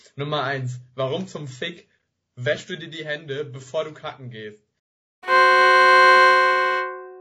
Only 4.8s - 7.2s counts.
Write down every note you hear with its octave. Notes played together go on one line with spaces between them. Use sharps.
F#4 C5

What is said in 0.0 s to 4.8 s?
Nummer eins. Warum zum Fick wäschst du dir die Hände, bevor du kacken gehst?